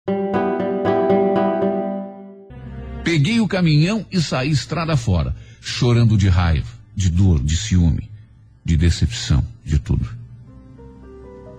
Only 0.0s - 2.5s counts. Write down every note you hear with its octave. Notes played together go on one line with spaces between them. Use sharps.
G3
B3 E4 G4
G3
B3 E4 G4
G3
B3 E4 G4
G3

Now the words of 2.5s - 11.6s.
Peguei o caminhão e saí estrada fora, chorando de raiva de dor, de ciúme, de decepção, de tudo.